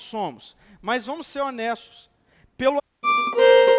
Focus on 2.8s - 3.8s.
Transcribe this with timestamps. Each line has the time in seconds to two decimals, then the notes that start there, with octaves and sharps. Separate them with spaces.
3.04 D6
3.35 A#4 C5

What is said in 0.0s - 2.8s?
somos, mas vamos ser honestos. Pelo